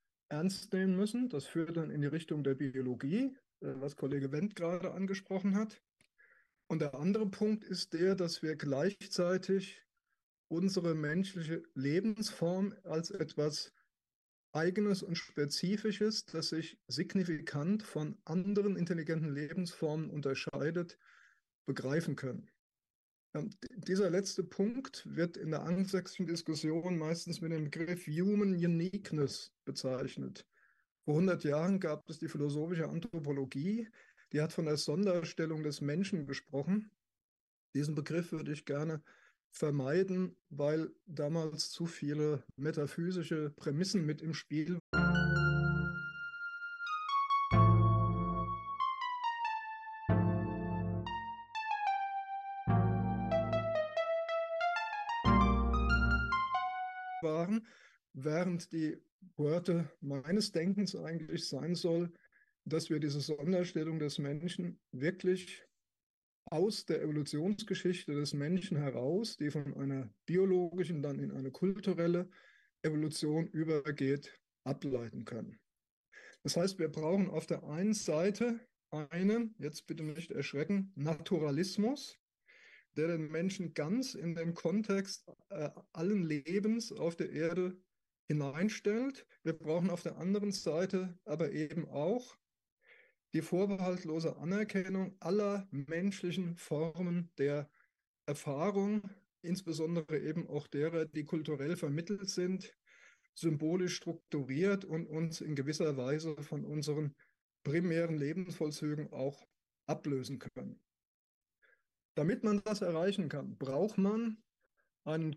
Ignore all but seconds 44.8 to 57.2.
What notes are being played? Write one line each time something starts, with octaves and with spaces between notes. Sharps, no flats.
D2 D3 F3 F6
F#6
F6
D#6
C#6
C#6
A1 A2 F3 A3 C#6
C6
B5
A#5
A5
A#1 G#2 F3 A3
A#5
A5
G#5
G5
A1 A2 F#3 A#3
E5
E5
D#5
E5
E5
F5
A5
G#5
A#5
B1 A#2 G3 A#3 C6
D6
D#6
F6
F6
C6
F#5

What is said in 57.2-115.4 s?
waren, während die Worte meines Denkens eigentlich sein soll, dass wir diese Sonderstellung des Menschen wirklich aus der Evolutionsgeschichte des Menschen heraus, die von einer biologischen dann in eine kulturelle Evolution übergeht, ableiten können. Das heißt, wir brauchen auf der einen Seite einen, jetzt bitte nicht erschrecken, Naturalismus, der den Menschen ganz in den Kontext äh, allen Lebens auf der Erde hineinstellt. Wir brauchen auf der anderen Seite aber eben auch die vorbehaltlose Anerkennung aller menschlichen Formen der Erfahrung, insbesondere eben auch derer, die kulturell vermittelt sind, symbolisch strukturiert und uns in gewisser Weise von unseren primären Lebensvollzügen auch ablösen können. Damit man das erreichen kann, braucht man einen